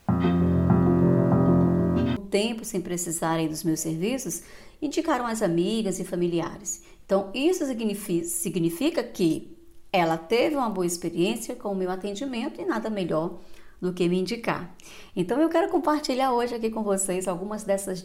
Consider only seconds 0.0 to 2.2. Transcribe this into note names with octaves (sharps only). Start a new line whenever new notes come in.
F2
F3
F1
C3
F2
F3
F1
C3
F2
F3
F1
C3
A#2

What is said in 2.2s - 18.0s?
tempo sem precisarem dos meus serviços, indicaram as amigas e familiares. Então, isso significa, significa que ela teve uma boa experiência com o meu atendimento e nada melhor do que me indicar. Então eu quero compartilhar hoje aqui com vocês algumas dessas